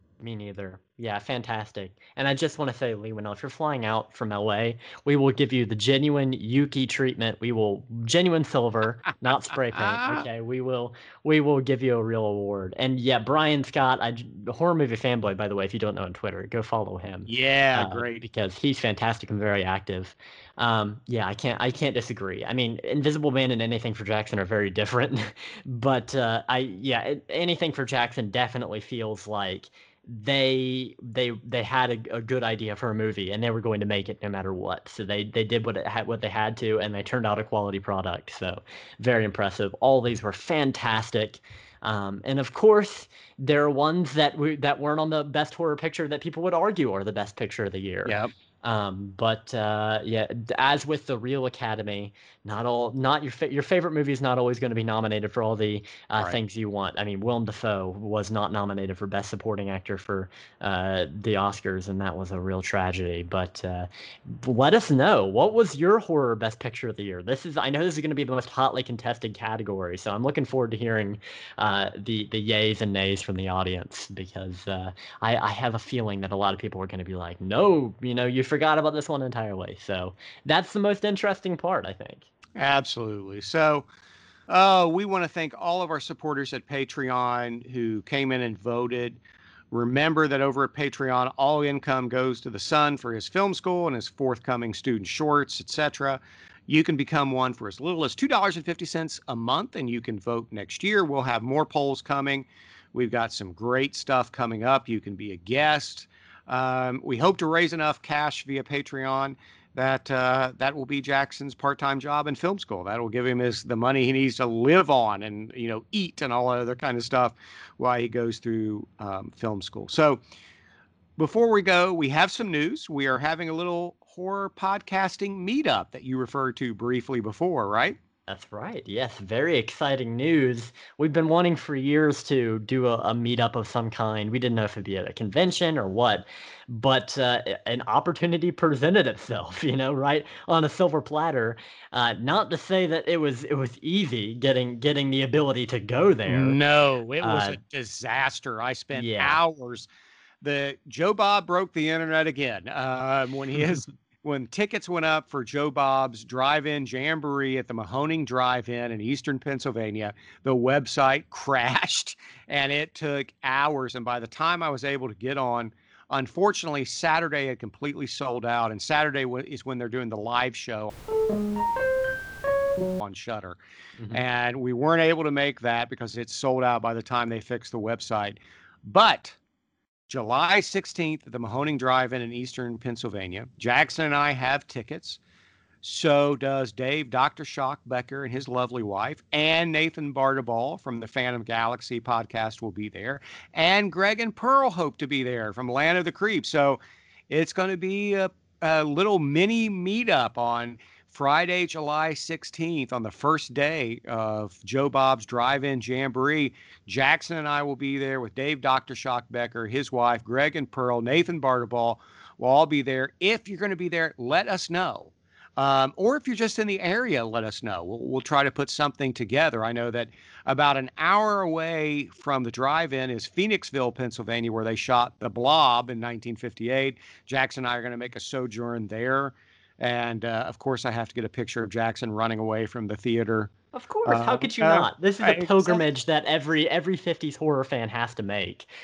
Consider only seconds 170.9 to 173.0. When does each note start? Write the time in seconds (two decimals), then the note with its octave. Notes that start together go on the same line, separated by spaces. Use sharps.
171.08 A4
171.29 G#3
171.56 A#5
171.76 C5
172.04 G6
172.44 C#5
172.77 F#3